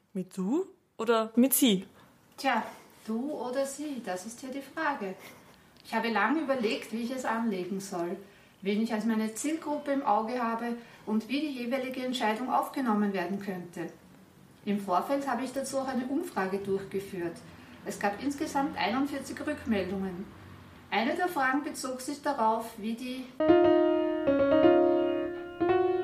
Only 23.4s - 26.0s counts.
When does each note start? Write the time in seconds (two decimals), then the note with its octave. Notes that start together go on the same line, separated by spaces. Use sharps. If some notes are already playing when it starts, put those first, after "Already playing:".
Already playing: D#4
23.49 F4
23.64 D#4
24.27 C#4
24.39 C#4
24.51 D#4
24.63 F4
25.60 F4
25.69 F#4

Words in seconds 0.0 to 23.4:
Mit du oder mit sie? Tja, du oder sie, das ist hier die Frage. Ich habe lange überlegt, wie ich es anlegen soll, wen ich als meine Zielgruppe im Auge habe und wie die jeweilige Entscheidung aufgenommen werden könnte. Im Vorfeld habe ich dazu auch eine Umfrage durchgeführt. Es gab insgesamt 41 Rückmeldungen. Eine der Fragen bezog sich darauf, wie die